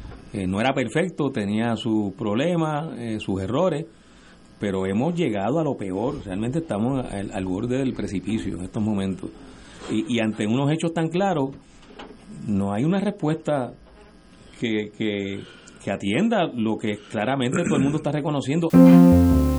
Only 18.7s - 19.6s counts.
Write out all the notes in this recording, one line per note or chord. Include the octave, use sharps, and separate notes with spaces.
F3 C4
F3
F2
D2